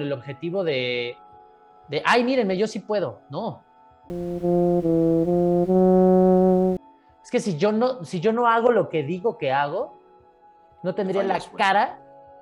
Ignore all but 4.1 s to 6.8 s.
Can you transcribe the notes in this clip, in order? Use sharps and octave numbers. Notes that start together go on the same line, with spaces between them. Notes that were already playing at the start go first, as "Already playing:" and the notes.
Already playing: F3
F3
E3
F3
F#3